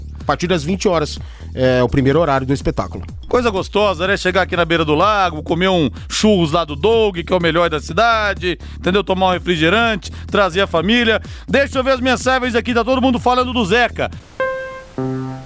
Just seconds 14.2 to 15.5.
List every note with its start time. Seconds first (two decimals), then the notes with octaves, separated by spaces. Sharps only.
14.40 C5
14.98 C3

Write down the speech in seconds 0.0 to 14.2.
A partir das 20 horas é o primeiro horário do espetáculo. Coisa gostosa, né? Chegar aqui na beira do lago, comer um churros lá do Doug, que é o melhor da cidade, entendeu? Tomar um refrigerante, trazer a família. Deixa eu ver as mensagens aqui, tá todo mundo falando do Zeca.